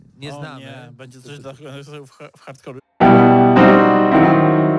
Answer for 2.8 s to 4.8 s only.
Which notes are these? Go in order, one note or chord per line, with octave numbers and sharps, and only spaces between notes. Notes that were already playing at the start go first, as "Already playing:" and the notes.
B2 G3 B3 E4 G4
G3 C4 D#4 F#4 C5
D#3 F#3 C4 E4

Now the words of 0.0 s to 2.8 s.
nie o znamy. nie, będzie coś dla w, w hardcore.